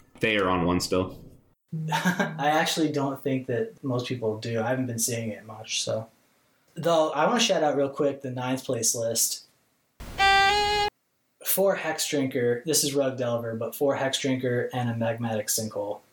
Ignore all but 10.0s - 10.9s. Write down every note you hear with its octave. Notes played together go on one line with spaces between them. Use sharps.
G4
G#4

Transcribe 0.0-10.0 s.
They are on one still. I actually don't think that most people do. I haven't been seeing it much. So, though, I want to shout out real quick the ninth place list.